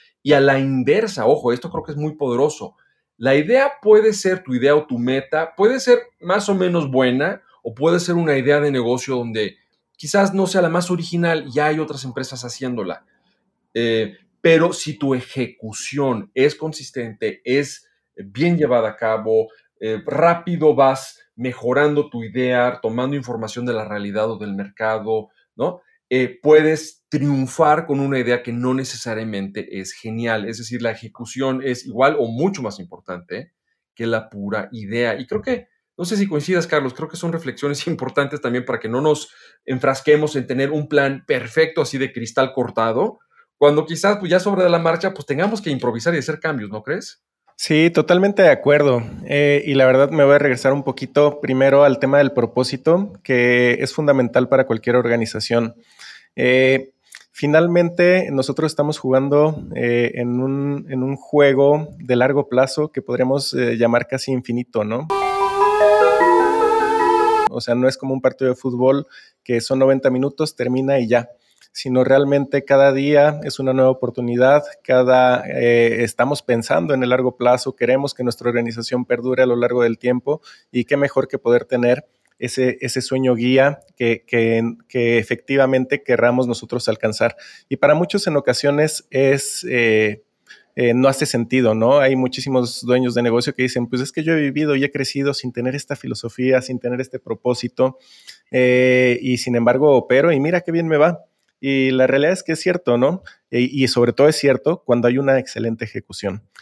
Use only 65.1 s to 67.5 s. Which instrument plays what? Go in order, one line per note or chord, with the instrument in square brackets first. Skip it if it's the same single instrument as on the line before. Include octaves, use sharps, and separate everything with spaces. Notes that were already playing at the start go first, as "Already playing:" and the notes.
Already playing: [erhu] G4 [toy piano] B5
[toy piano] F#5
B5
[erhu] G#4 [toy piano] B5
[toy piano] D#5
B4
[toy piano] F4 [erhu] A4
[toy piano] C#4
A#4
C#4
F4
A#4